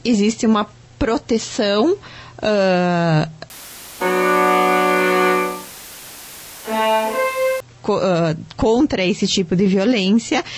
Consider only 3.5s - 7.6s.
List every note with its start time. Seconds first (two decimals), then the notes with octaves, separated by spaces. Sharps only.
4.01 F#3 B3 D4
6.67 A3
7.11 C5